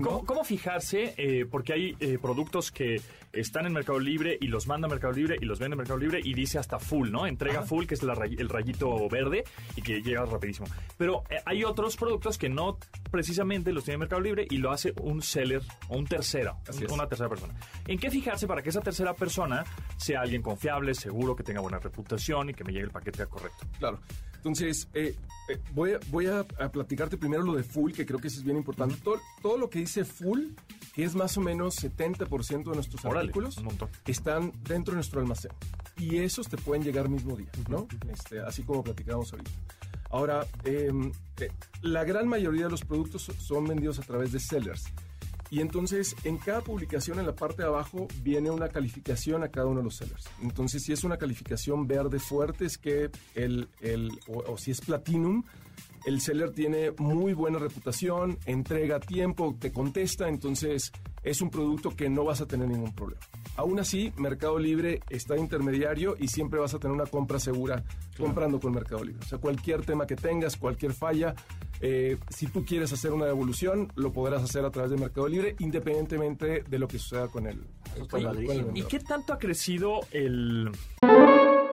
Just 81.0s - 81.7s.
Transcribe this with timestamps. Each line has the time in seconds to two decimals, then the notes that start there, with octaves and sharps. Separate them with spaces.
81.03 B3
81.09 A4
81.15 C4
81.21 D4
81.27 C#5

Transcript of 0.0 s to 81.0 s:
¿Cómo, cómo fijarse? Eh, porque hay eh, productos que están en Mercado Libre y los manda a Mercado Libre y los vende a Mercado Libre y dice hasta full, ¿no? Entrega full, que es la el rayito verde y que llega rapidísimo. Pero eh, hay otros productos que no precisamente los tiene Mercado Libre y lo hace un seller o un tercero, un- una tercera persona. ¿En qué fijarse para que esa tercera persona sea alguien confiable, seguro, que tenga buena reputación y que me llegue el paquete correcto? Claro. Entonces, eh, eh, voy, a, voy a, a platicarte primero lo de full, que creo que eso es bien importante. Todo, todo lo que dice full, que es más o menos 70% de nuestros Órale, artículos, un están dentro de nuestro almacén. Y esos te pueden llegar mismo día, ¿no? Este, así como platicábamos ahorita. Ahora, eh, eh, la gran mayoría de los productos so- son vendidos a través de sellers. Y entonces en cada publicación en la parte de abajo viene una calificación a cada uno de los sellers. Entonces si es una calificación verde fuerte es que el, el o, o si es platinum, el seller tiene muy buena reputación, entrega a tiempo, te contesta, entonces es un producto que no vas a tener ningún problema. Aún así, Mercado Libre está intermediario y siempre vas a tener una compra segura comprando con Mercado Libre. O sea, cualquier tema que tengas, cualquier falla, eh, si tú quieres hacer una devolución, lo podrás hacer a través de Mercado Libre, independientemente de lo que suceda con el- el ¿Y qué tanto ha crecido el